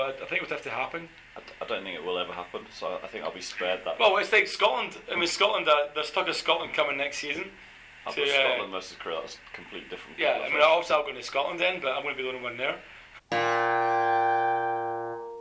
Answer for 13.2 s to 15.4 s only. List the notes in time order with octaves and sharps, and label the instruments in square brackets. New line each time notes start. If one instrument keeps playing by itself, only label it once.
[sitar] A#2 [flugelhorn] G5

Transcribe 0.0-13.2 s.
I, I think it would have to happen. I, d- I don't think it will ever happen, so I think I'll be spared that. Well, it's like Scotland. I mean, Scotland. Uh, there's talk of Scotland coming next season. I've to, got uh, Scotland versus Korea. That's completely different. Yeah, I mean, obviously I'll also go to Scotland then, but I'm going to be the only one there.